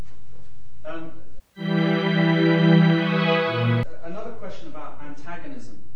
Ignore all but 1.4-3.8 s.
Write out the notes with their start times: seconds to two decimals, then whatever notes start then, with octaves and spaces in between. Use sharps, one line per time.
1.52 E3 G3 G6 B6
2.94 B4 E5 G#5 C#6 D#6 F#6
3.44 A#2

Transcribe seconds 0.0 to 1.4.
Um,